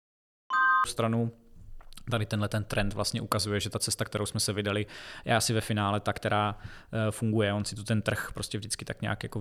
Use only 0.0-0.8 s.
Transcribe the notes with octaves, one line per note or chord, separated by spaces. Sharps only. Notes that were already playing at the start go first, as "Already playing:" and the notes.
C6 D#6 G6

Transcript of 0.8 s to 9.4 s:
stranu tady tenhle ten trend vlastně ukazuje, že ta cesta, kterou jsme se vydali, je asi ve finále ta, která eh, funguje. On si tu ten trh prostě vždycky tak nějak jako